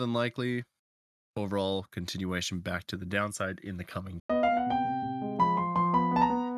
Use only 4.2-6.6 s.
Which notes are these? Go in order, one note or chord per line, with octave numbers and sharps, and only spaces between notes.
B3 D#5
F5
B3
F#5
C3 G5
C3
C3
G#3
F3 B5
F3 C6
F3 C6
B3 B5
B3 A5
A#5
B3